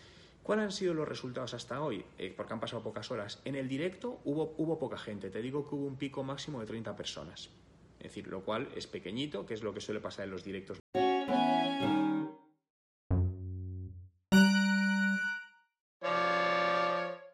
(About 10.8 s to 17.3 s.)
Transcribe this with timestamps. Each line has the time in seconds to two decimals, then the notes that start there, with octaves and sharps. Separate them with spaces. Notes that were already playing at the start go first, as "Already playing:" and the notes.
10.95 C#4 F#4 C#5
11.28 E3 B3 C#4 G#5
11.80 D#3 G3
13.11 F#2
14.32 G3 A#5 F#6 D7
16.04 F3 C#5 D5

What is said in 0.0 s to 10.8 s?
¿Cuáles han sido los resultados hasta hoy? Eh, porque han pasado pocas horas. En el directo hubo, hubo poca gente. Te digo que hubo un pico máximo de 30 personas. Es decir, lo cual es pequeñito, que es lo que suele pasar en los directos